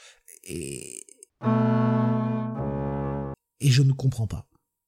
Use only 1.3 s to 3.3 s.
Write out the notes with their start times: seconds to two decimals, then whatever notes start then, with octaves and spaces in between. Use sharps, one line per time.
1.42 B2 A3
2.55 C#2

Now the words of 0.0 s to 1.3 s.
et